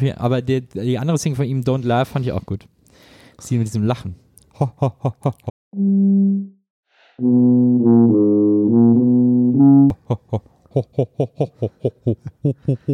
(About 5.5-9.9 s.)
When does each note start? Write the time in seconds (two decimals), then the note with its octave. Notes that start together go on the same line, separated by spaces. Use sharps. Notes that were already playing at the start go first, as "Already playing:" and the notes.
5.75 G3
7.21 B2
7.79 A#2
8.08 G#2
8.67 A#2
8.95 B2
9.54 C#3